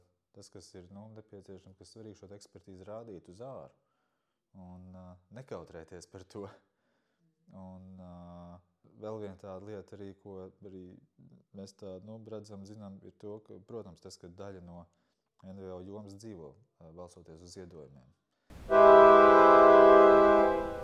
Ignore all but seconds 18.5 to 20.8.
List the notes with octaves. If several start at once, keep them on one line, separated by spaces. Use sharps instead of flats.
G#3 E4 G4 B4 C5 E5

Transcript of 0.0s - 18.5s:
tas, kas ir nu, nepieciešams, kas svarīgi šo ekspertīzi rādīt uz āru un uh, nekautrēties par to. Un, uh, vēl viena tāda lieta, arī, ko arī mēs tā, nu, redzam, zinām, ir to, ka, protams, tas, ka daļa no NVO jomas dzīvo uh, balsoties uz ziedojumiem.